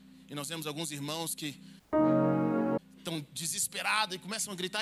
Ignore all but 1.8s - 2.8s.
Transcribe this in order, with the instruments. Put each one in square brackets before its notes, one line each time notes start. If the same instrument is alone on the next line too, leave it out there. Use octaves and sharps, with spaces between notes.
[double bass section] C#3 F#3 A#3 C#4 [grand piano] D#4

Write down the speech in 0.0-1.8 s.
E nós vemos alguns irmãos que